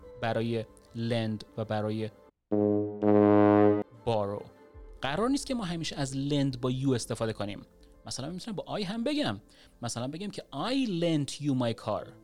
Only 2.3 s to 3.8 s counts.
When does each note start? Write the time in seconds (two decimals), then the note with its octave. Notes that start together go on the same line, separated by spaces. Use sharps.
2.51 G#2
3.02 G#2